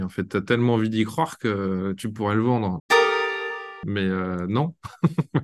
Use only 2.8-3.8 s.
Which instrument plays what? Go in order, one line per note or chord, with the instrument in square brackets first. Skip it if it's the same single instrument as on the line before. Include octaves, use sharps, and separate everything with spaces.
[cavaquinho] G4 A4 A#4 D#6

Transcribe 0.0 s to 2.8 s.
En fait, tu as tellement envie d'y croire que tu pourrais le vendre.